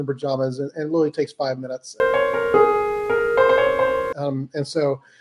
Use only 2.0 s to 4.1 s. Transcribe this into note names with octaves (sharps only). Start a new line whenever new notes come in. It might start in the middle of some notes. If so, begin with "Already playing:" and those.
Already playing: A#4 C5
C#5
A#4
G#4
A#4
C5
C5
C#5
C5